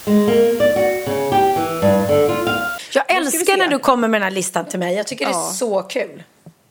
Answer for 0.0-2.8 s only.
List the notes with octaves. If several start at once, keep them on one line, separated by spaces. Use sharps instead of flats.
G#3
A#3
D5
F#4
C#3
G4
E3
G2
D3
F4
F5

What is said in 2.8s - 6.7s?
Jag älskar när du kommer med den här listan till mig. Jag tycker det är Ja. så kul.